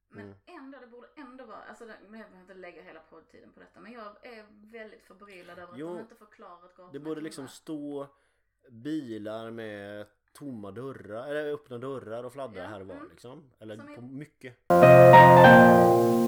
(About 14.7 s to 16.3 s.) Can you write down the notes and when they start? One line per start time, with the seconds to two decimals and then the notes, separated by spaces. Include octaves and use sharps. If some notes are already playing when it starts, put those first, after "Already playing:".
Already playing: F2 F5
14.82 C3 D#5
15.13 F2 A#5
15.36 A5
15.44 A#2 G5